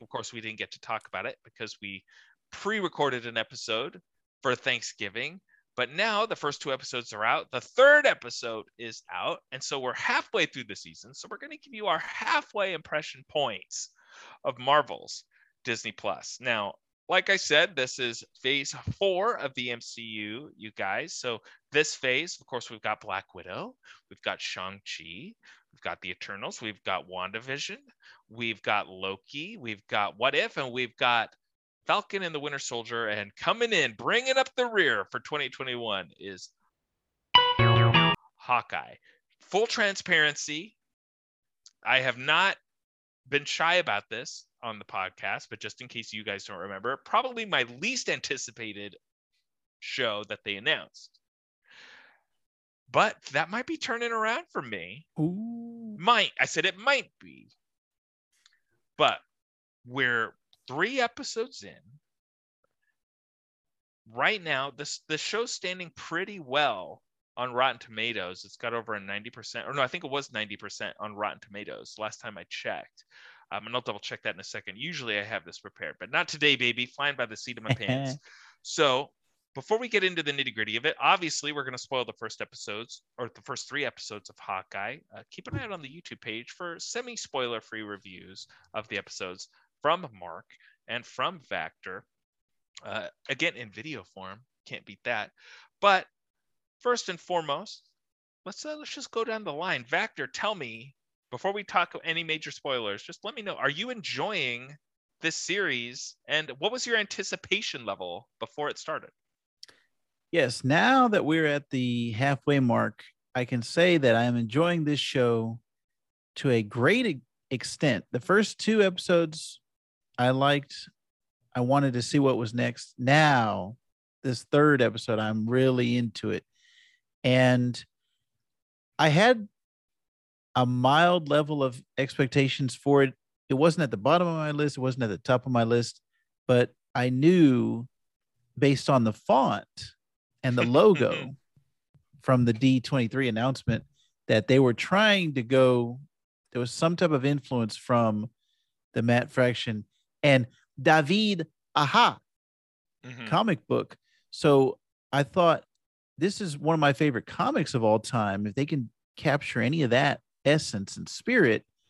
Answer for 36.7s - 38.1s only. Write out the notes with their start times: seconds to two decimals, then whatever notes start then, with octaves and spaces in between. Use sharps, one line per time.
37.35 B4 B5
37.59 A#2 F#4 C#5
37.76 A#2
37.94 E3 G#4 A#5 D6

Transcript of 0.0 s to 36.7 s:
Of course, we didn't get to talk about it because we pre-recorded an episode for Thanksgiving. But now the first two episodes are out. The third episode is out. And so we're halfway through the season. So we're going to give you our halfway impression points of Marvel's Disney Plus. Now, like I said, this is phase four of the MCU, you guys. So this phase, of course, we've got Black Widow, we've got Shang-Chi, we've got the Eternals, we've got WandaVision, we've got Loki, we've got What If, and we've got Falcon and the Winter Soldier. And coming in, bringing up the rear for 2021 is